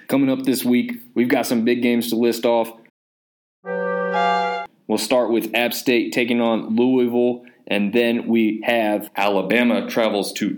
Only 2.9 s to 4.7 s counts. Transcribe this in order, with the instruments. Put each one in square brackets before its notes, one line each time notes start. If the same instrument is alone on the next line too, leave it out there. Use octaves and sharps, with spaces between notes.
[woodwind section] F#3 G4 [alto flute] B4
[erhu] F5 [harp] G#5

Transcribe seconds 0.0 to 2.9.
Coming up this week, we've got some big games to list off.